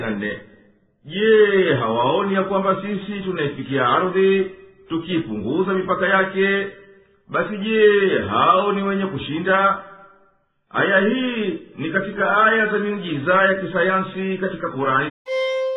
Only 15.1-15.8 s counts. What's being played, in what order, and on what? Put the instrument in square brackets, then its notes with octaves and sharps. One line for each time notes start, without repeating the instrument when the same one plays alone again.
[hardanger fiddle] C5